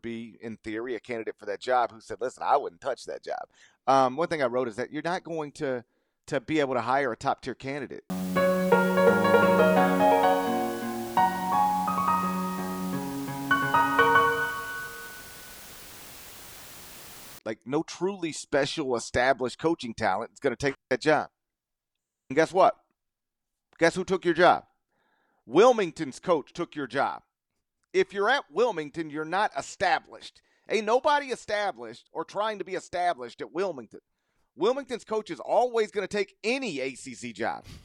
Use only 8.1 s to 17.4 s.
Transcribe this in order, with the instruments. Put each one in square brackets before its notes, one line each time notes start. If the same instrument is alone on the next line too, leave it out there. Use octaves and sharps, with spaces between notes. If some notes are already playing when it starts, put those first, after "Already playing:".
Already playing: [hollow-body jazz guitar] F#2
[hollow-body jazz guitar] F#3 [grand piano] C#5
[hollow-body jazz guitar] F#3 [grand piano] A#4
[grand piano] C#5
[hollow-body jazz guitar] G#2 [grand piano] A#4
[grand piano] C#5
A#4
[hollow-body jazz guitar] F#3 [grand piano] C#5
[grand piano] A#4 D#5
[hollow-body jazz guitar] C#4 [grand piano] C#5 F#5
[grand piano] D#5 G#5
[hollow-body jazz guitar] A#4
[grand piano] C#5 F#5
[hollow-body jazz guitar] A#2
A#2
[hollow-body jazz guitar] F#2 [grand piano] F#5 A#5
[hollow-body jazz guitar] F#2 [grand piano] G#5 C#6
[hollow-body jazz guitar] F#2 [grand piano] D#6
[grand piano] C#6
A#5 D#6
[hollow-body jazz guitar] F#3
F#2
C#3
C#3
[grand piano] C#6 F#6
[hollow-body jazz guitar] C#3
[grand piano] A#5 D#6
[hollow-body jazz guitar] A#4 [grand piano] C#6 F#6
[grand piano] C#6 F#6